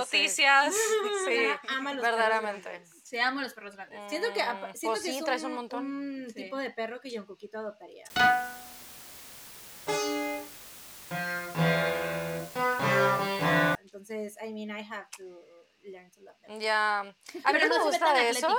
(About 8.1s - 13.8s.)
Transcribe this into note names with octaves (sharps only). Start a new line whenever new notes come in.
B3 F#5
D4 G#4
F3
E2 E3 F3
B3
C3 G3 A4
G3
F2 D3 E3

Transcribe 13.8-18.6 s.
Entonces, I mean, I have to learn to love them. Ya. A mí lo que me gusta de atlético.